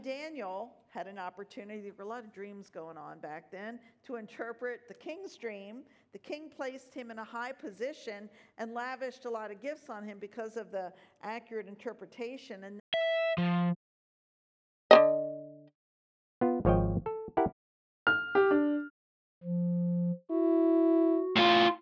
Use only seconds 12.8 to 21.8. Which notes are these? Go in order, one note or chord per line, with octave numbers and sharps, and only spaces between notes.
E5
F3
D3 D#3 D#5
B3 F4
G#1 F3 C#5 D#5 G5
A4
E4 G4 A#4 F#5
F6
G4
D4
F3
E4 F#4
A2 F4